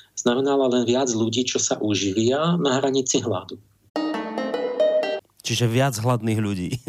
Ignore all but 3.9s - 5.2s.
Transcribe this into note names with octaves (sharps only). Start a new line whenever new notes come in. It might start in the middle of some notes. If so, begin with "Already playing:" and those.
D#4
A3
C4
B4
D#5
G4